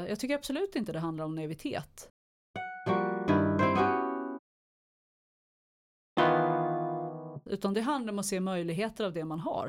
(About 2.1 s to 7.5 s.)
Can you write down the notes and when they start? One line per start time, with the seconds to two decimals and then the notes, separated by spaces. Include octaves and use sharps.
2.56 F#5
2.86 F3 G3 A#3 F#4
3.28 G2 D#3 E4 B4
3.59 C4 E4 C5
3.75 B3 C#4 F#4 G4
6.18 D#3 E3 B3 F4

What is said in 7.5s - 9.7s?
Utan det handlar om att se möjligheter av det man har.